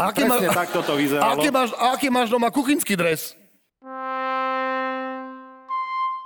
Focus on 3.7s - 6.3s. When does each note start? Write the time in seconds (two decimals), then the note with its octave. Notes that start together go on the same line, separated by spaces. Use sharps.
3.84 C4
5.70 C6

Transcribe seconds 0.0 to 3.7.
Aký Presne má- takto to vyzeralo. Aký máš, aký máš doma kuchynský dres?